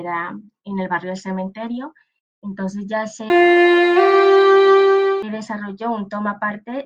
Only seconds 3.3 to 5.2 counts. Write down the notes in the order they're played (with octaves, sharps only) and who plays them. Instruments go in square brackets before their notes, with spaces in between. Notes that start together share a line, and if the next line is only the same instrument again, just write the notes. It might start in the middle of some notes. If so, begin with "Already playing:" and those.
Already playing: [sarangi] F4
G4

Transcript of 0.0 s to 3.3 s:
era en el barrio del cementerio. Entonces ya se